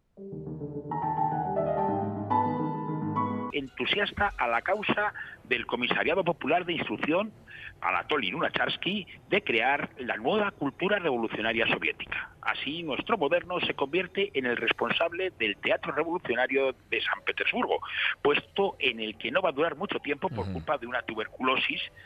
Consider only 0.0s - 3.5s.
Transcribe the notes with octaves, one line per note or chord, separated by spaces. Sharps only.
G3
D#2
D#2
D3
D3
D#2 A#5
D#2 G5 A5
D#2 G5 A5
D#2 F#5 G#5
G3
D#2 D5 E5
D#5 F5
G3 G5 A5
G#2
G#2
G#2
B3 A5 B5
D#3
D#3
G#3
D#3
G#2
B3 B5 C#6
G#3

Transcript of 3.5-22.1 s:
entusiasta a la causa del Comisariado Popular de Instrucción Anatoly Lunacharsky de crear la nueva cultura revolucionaria soviética. Así, nuestro moderno se convierte en el responsable del teatro revolucionario de San Petersburgo, puesto en el que no va a durar mucho tiempo por culpa de una tuberculosis